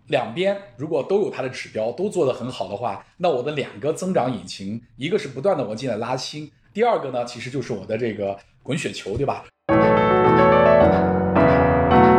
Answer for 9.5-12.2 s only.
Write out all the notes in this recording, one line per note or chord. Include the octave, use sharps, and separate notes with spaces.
B1 A2 E3 A3 C#5
A4
A4
F#4
E2 B2 A3 A4
C#5
D5
E5
F#1 F#2 E3 F#5
E1 E2 C#3 E3 E5
B2 F#3 A3 F#5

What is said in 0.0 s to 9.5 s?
两边如果都有它的指标，都做得很好的话，那我的两个增长引擎，一个是不断的我进来拉新，第二个呢，其实就是我的这个滚雪球，对吧？